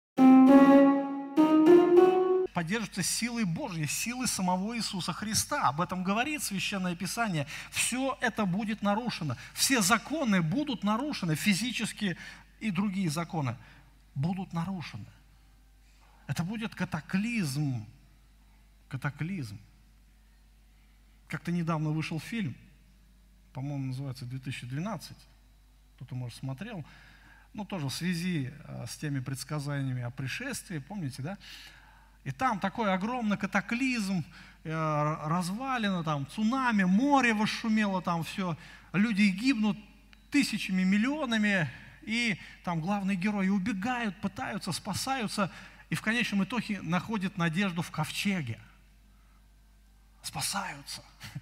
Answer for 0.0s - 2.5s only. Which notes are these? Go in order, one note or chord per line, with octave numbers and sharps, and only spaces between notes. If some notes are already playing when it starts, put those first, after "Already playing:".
C4
C#4
D#4
F4
F#4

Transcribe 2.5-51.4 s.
поддерживается силой Божьей, силой самого Иисуса Христа. Об этом говорит Священное Писание. Все это будет нарушено. Все законы будут нарушены, физические и другие законы будут нарушены. Это будет катаклизм. Катаклизм. Как-то недавно вышел фильм– по-моему, называется 2012, кто-то, может, смотрел, ну, тоже в связи э, с теми предсказаниями о пришествии, помните, да? И там такой огромный катаклизм, э, развалина, там, цунами, море вошумело, там все, люди гибнут тысячами, миллионами, и там главные герои убегают, пытаются, спасаются, и в конечном итоге находят надежду в ковчеге. Спасаются.